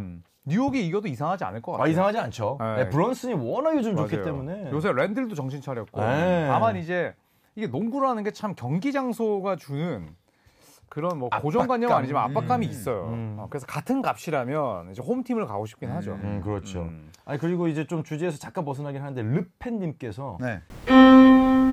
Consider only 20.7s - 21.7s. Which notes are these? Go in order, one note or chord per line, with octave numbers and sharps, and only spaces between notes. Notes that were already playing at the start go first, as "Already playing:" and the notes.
C4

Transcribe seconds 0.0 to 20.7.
음. 뉴욕이 이겨도 이상하지 않을 것 같아요. 아, 이상하지 않죠. 네. 네, 브런슨이 워낙 요즘 좋기 맞아요. 때문에 요새 랜들도 정신 차렸고 네. 다만 이제 이게 농구라는 게 참 경기 장소가 주는 그런 뭐 고정관념 압박감. 아니지만 압박감이 음. 있어요. 음. 어, 그래서 같은 값이라면 이제 홈팀을 가고 싶긴 하죠. 음, 그렇죠. 음. 아니 그리고 이제 좀 주제에서 잠깐 벗어나긴 하는데 르펜님께서 네.